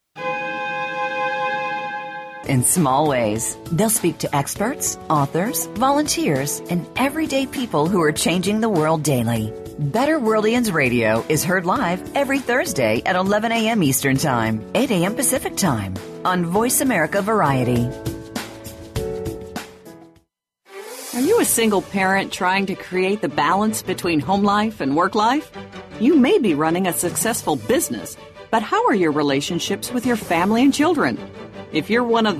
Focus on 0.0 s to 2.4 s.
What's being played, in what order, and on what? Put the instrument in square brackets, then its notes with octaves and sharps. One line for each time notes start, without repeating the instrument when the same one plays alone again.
[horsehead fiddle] C5 G#5